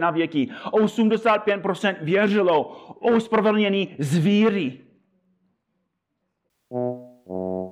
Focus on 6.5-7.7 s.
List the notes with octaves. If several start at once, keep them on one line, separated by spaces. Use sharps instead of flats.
B2
F#2